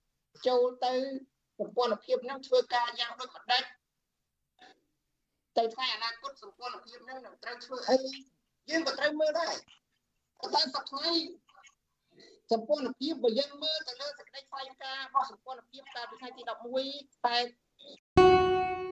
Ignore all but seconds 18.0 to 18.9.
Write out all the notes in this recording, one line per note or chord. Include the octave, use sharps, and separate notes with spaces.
F#4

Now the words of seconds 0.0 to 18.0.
ចូលទៅសម្ព័ន្ធភាពនឹងធ្វើការយ៉ាងដូចម្ដេចទៅថ្ងៃអនាគតសម្ព័ន្ធភាពនឹងនឹងត្រូវធ្វើអីយើងក៏ត្រូវមើលដែរតែសប្តាហ៍ថ្ងៃ សម្ព័ន្ធភាពបើយើងមើលទៅលើសេចក្តីថ្លែងការណ៍របស់សម្ព័ន្ធភាពកាលពីថ្ងៃទី11តែ